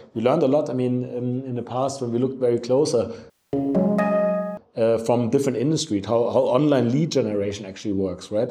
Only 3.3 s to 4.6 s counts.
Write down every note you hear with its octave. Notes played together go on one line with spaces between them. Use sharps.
C#3
F#3 G#3
D#5 G#5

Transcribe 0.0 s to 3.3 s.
We learned a lot. I mean, um, in the past, when we looked very closer,